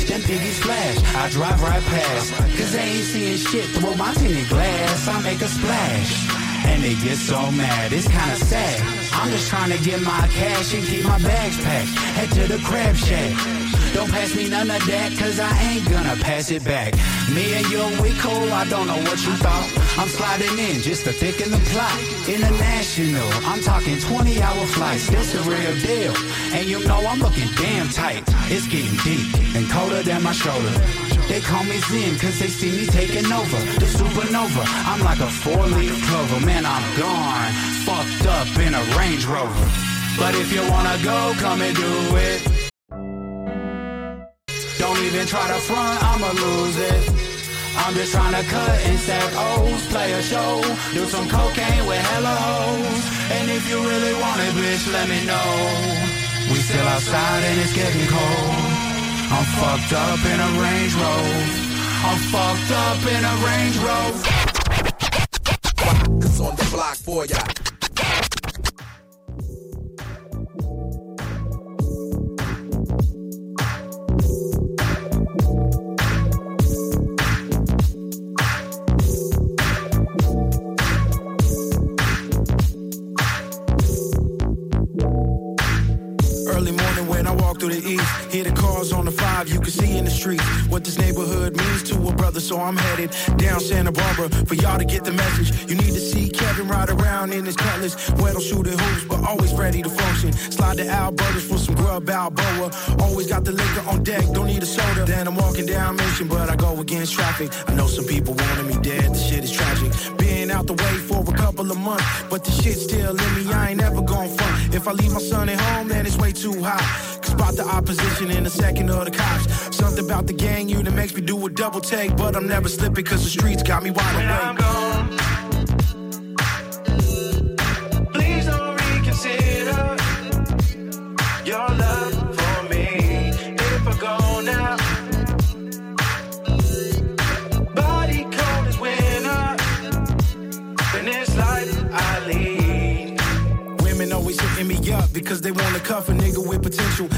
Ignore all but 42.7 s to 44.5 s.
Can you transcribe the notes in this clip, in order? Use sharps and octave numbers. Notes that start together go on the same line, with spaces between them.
C2 G2 E5
C2 F#3 G#3 B3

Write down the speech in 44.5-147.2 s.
Don't even try to front, I'ma lose it. I'm just trying to cut and stack O's, play a show, do some cocaine with hella hoes. And if you really want it, bitch, let me know. We still outside and it's getting cold. I'm fucked up in a Range Rover. I'm fucked up in a Range Rover. Cause on the block for ya. Early morning when I walk through the east, hear the cars on the five, you can see in the streets what this neighborhood means to a brother. So I'm headed down Santa Barbara for y'all to get the message. You need to see Kevin ride around in his cutlass, on shooting hoops, but always ready to function. Slide to Alberta's for some grub Balboa. Always got the liquor on deck, don't need a soda. Then I'm walking down Mission, but I go against traffic. I know some people wanted me dead, the shit is tragic. Being out the way for a couple of months, but the shit still in me, I ain't never gonna front. If I leave my son at home, then it's way too hot. Cause spot the opposition in a second of the Something about the gang you that makes me do a double take, but I'm never slipping cause the streets got me wide awake. I'm gone. Please don't reconsider your love for me. If I go now, body cold as winter. Then it's like I leave. Women always hitting me up because they wanna cuff a nigga with potential.